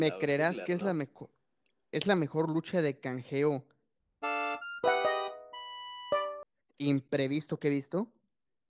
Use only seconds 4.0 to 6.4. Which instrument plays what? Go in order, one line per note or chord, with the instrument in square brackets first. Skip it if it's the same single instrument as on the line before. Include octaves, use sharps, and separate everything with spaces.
[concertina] D4 A4 F5
F6
[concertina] G4 B5 D#6 [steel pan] B4 E5 F#5
[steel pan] D#5
[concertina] B5
[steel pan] D5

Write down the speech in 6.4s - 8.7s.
imprevisto que he visto?